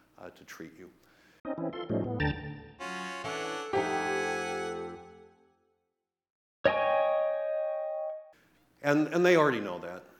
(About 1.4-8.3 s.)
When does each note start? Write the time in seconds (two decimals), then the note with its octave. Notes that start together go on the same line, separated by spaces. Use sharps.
1.45 C4 C#4 D#4 D#5
1.58 E3 C4 C#4 E4
1.73 F4 A4 C6
1.90 A2 F3 G3 A3 C#4 D#4
2.04 A2 B3
2.20 D2 D3 G5 A5 A#5 A6
2.80 F#3 C#4 F4 F#4
3.24 E3 C#4 D4 A4 F#5
3.73 F2 A3 D#4 G4 A4 F#5 G#5
6.65 C#5 D#5 G5 G#5 C#6